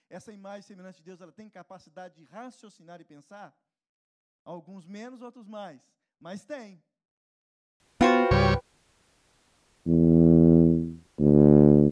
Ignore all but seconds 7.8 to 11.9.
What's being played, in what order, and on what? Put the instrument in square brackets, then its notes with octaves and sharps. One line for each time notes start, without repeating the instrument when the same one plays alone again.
[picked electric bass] B3 [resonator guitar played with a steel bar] F4 F#4 C5 [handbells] B4 G5 B5
[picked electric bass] C#2 G#2 C#3 [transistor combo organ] G3 C#5
[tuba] E2
D2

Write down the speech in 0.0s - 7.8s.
Essa imagem e semelhança de Deus, ela tem capacidade de raciocinar e pensar? Alguns menos, outros mais, mas tem.